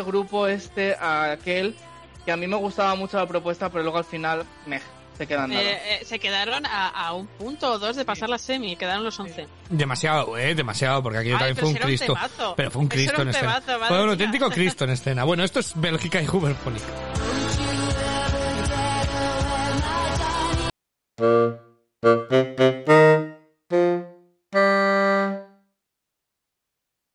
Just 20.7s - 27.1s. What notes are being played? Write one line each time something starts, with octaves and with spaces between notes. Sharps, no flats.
A#2
A#2
C3
C3
D#3
F3
G3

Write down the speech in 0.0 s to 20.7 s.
grupo este, a aquel, que a mí me gustaba mucho la propuesta, pero luego al final, meh, se quedan. Eh, eh, se quedaron a, a un punto o dos de pasar la semi, quedaron los 11. Demasiado, eh, demasiado, porque aquello Ay, también fue un un Cristo. temazo. pero fue un Cristo era en un escena. fue un auténtico Cristo en escena. Bueno, esto es Bélgica y Huberphonic.